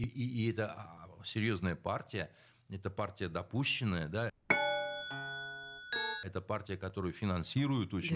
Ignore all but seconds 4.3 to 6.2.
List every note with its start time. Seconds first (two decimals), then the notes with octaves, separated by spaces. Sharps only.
4.50 C#4 D5 G#5 F#6 C#7
5.10 C#3
5.93 A#3 A4 G#6